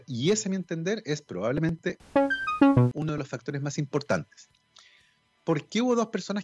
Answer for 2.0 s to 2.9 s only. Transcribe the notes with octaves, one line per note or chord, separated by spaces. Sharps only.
C#4
G6
D#6
C#4
B2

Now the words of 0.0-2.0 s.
Y ese, a mi entender, es probablemente